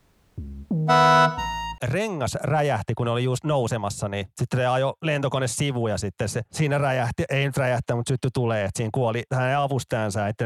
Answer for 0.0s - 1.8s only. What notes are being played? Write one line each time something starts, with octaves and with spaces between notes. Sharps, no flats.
C#2
D#3
B3 E5 F#5
A1 A#5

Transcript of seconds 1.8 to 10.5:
rengas räjähti, kun ne oli just nousemassa, niin sitten se ajo lentokone sivuun ja sitten se siinä räjähti, ei nyt räjähtä, mutta sytty tulee, että siinä kuoli hänen avustajansa, että